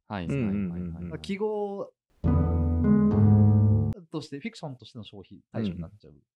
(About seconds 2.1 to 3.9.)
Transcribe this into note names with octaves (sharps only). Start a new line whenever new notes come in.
E2 D3 B3
G#3
D2 G#2